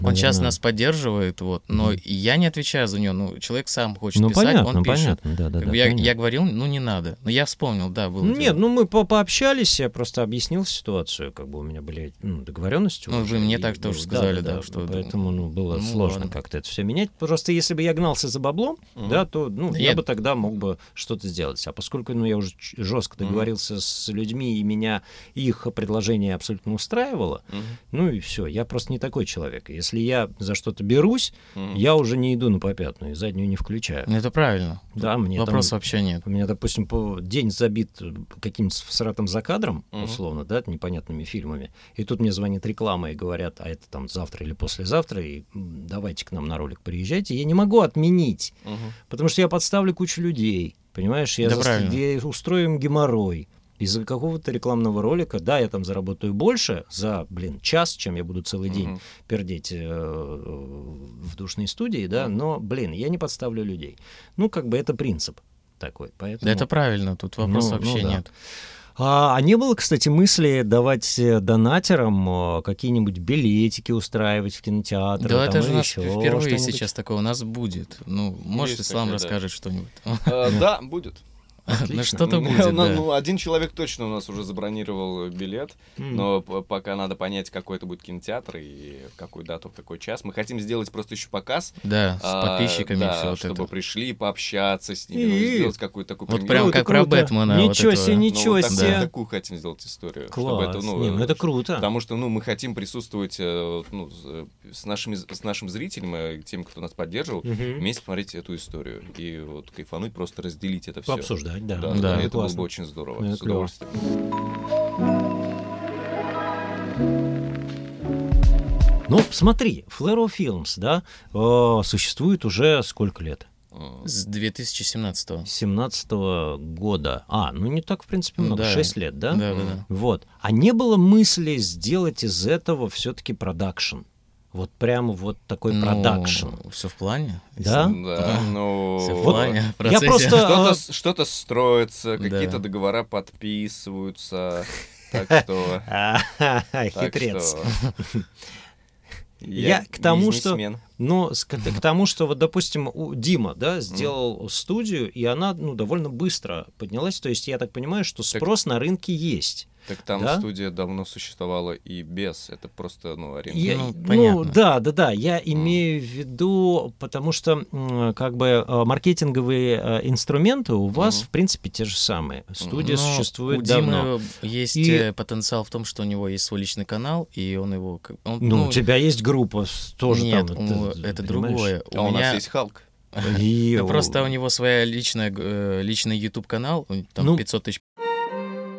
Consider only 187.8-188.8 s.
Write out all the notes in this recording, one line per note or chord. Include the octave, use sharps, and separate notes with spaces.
A#4 A#5
G3 C5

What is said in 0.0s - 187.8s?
Он часто нас поддерживает, вот, но Мгм. я не отвечаю за него. Ну, человек сам хочет Ну, писать, понятно, он пишет. понятно, да, да, Как да. я, понятно. я говорил, ну не надо. Но я вспомнил, да, было. Ну, дело. Нет, ну мы по пообщались, я просто объяснил ситуацию, как бы у меня были ну, договоренности. Ну, уже, вы мне так тоже сказали, да, что- Поэтому ну, было Ну, сложно ладно. как-то это все менять. Просто если бы я гнался за баблом, Мгм. да, то ну, Да я я- бы тогда мог бы что-то сделать. А поскольку ну, я уже жестко договорился с людьми, и меня их предложение абсолютно устраивало, Мгм. ну и все, я просто не такой человек. Если я за что-то берусь, Мгм. я уже не иду на попятную, заднюю не включаю. Ну, Это правильно. Да, мне там- Вопроса вообще нет. у меня, допустим, по день забит каким-то сратым закадром, Мгм. условно, да, непонятными фильмами. И тут мне звонит реклама и говорят, а это там завтра или послезавтра, и давайте к нам на ролик приезжайте. Я не могу отменить, Мгм. потому что я подставлю кучу людей. Понимаешь, я, Да правильно. я устрою им геморрой. Из-за какого-то рекламного ролика, да, я там заработаю больше за, блин, час, чем я буду целый день Мгм. пердеть э, в душной студии, да, но, блин, я не подставлю людей. Ну, как бы это принцип такой. Поэтому... Да это правильно, тут Ну, ну вообще да. нет. А, а не было, кстати, мысли давать э, донатерам э, какие-нибудь билетики устраивать в кинотеатры? Да, там, это же или у нас еще впервые что-нибудь? сейчас такое у нас будет. Ну, может, Есть Ислам да. расскажет что-нибудь. А, Да, будет. Ну, что-то Ну, будет, ну, да. ну, один человек точно у нас уже забронировал билет, М. но пока надо понять, какой это будет кинотеатр и в какую дату, в какой час. Мы хотим сделать просто еще показ. Да, с а, подписчиками да, все вот чтобы это. пришли, пообщаться с ними, ну, И- сделать какую-то такую Вот премьеру. прям как про. Бэтмена, вот Ничего этого. себе, Ну, ничего вот так- себе. такую хотим сделать историю. Класс. это, ну, Не, ну это круто. Потому что, ну, мы хотим присутствовать э, ну, с, э, с нашими, с нашим зрителем, и тем, кто нас поддерживал, Мгм. вместе смотреть эту историю. И вот кайфануть, просто разделить это все. Пообсуждать, да. Да, Да. да, это было Классно. бы очень здорово. Это с клево. удовольствием. Ну, смотри, Flare Films, да, э, существует уже сколько лет? М. С 2017 17 года. А, ну не так, в принципе, Ну много, да. 6 лет, да? Да, да, да. Вот. А не было мысли сделать из этого все-таки продакшн? Вот прямо вот такой Ну, продакшн. все в плане. Да? Да, ну... Все в Вот плане. в я просто- Что-то, а- что-то строится, Да. какие-то договора подписываются. Так что... Хитрец. Я к тому, что-. Но с- к, к тому, что вот, допустим, у Дима, да, сделал студию, и она, ну, довольно быстро поднялась. То есть я так понимаю, что спрос на рынке есть. Так там Да? студия давно существовала и без. Это просто, ну, аренда. Я- Ну, ну, понятно. да, да, да. Я имею в виду, потому что как бы э, маркетинговые э, инструменты у вас, Мгм. в принципе, те же самые. Студия Но существует у Димы давно. есть И- э, потенциал в том, что у него есть свой личный канал, и он его... как- он- Ну, у тебя есть группа тоже нет, там. у- ты это понимаешь? другое. А у нас меня- есть Халк. И Да Просто у него своя личная, э, личный YouTube канал, там Ну, 500 тысяч